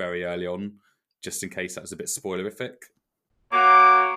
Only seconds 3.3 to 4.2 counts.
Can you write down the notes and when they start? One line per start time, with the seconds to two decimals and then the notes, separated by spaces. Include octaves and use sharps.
3.53 A#3 F#4 C#5 D6